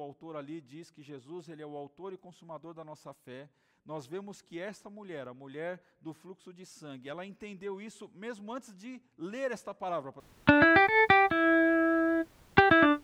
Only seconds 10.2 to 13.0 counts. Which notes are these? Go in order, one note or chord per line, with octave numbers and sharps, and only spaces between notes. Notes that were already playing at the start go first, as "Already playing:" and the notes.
D4
E4
G4
A4
G4
E4
G4
E4
D4